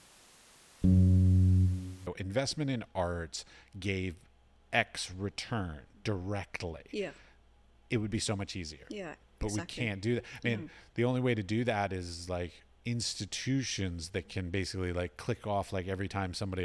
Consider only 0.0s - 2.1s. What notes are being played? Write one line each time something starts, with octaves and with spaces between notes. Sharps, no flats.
F#2